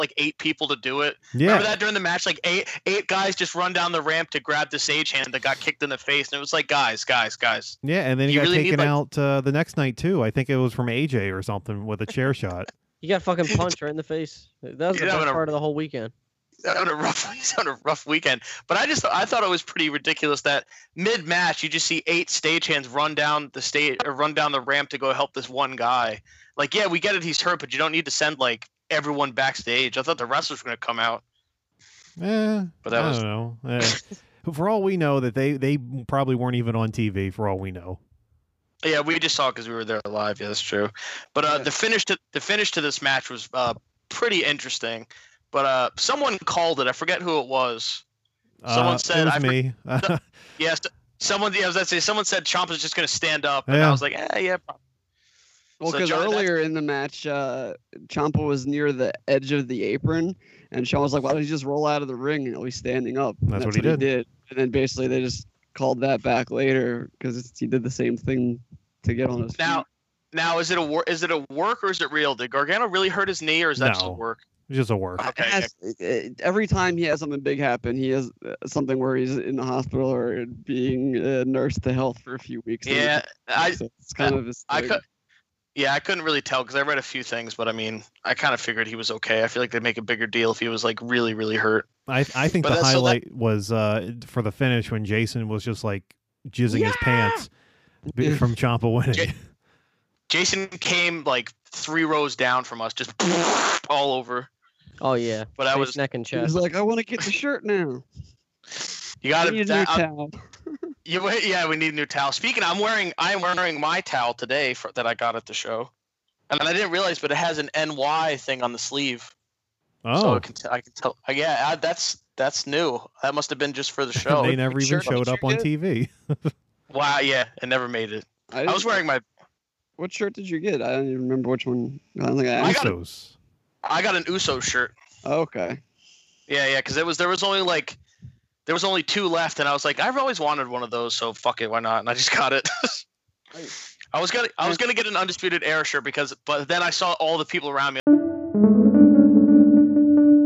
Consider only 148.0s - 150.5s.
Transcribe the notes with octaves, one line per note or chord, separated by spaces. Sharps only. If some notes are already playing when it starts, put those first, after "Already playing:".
D4
E4
G#3
A3
B3
C#4
D4
C#4
A3
D4
C#4
D4
D4
D4